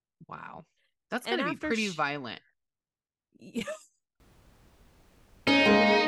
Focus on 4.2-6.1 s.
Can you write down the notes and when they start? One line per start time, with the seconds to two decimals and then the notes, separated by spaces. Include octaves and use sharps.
5.47 C#4 D#4
5.65 G#3 A#3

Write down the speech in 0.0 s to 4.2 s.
Wow. That's going to be pretty sh- violent, you